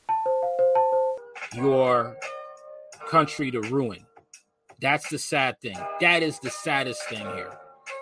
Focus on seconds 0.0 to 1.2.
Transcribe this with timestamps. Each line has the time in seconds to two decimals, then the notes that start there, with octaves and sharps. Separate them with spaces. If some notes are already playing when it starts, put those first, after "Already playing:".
0.09 A5
0.26 C5
0.43 F5
0.59 C5
0.75 A5
0.93 C5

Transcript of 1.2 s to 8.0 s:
your country to ruin. That's the sad thing. That is the saddest thing here.